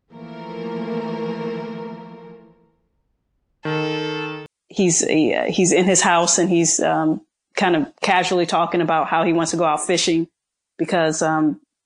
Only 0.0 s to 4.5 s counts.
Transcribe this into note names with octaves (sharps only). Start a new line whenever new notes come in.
E3 F3 A3 A#3 A#4
D#3 A4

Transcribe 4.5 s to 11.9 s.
he's, uh, he's in his house and he's, um, kind of casually talking about how he wants to go out fishing because um,